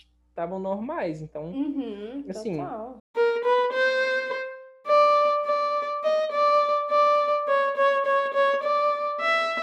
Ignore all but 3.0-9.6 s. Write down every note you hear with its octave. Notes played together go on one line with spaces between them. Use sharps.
A#4
B4
C5
D5
D5
D#5
D5
D5
C#5
C#5
C#5
C#5
D5
E5